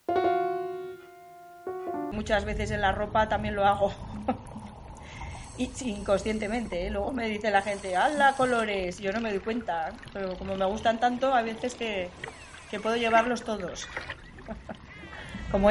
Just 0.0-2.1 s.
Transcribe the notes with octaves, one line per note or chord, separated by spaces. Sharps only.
F4
F#4
F4
F#4
F4
D4